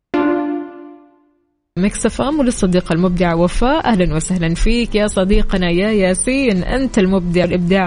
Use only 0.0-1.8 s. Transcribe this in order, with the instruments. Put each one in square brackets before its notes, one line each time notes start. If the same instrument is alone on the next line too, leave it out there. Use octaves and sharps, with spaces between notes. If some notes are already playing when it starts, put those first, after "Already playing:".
[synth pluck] D4 F4